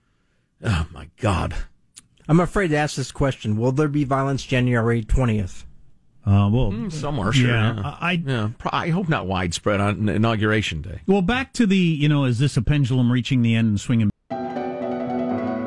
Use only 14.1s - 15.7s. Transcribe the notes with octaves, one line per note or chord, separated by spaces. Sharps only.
B2 E5 G5
G5
B2 D5 F#5
B2 E5
F#5
E5
B2 F#5
E5
A2 F#5
E5
F#5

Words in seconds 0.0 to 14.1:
Oh, my God. I'm afraid to ask this question. Will there be violence January 20th? Uh, well, Mm, Somewhere, sure. Yeah, Yeah, I- yeah. I hope not widespread on inauguration day. Well, back to the, you know, is this a pendulum reaching the end and swinging